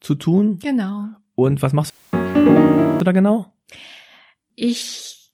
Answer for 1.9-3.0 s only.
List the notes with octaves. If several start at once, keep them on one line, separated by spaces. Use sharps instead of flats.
F#2 C#4
D4
D#3 F#3 A#3 C#4
D#4
E4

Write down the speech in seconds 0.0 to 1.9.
zu tun? Genau. Und was machst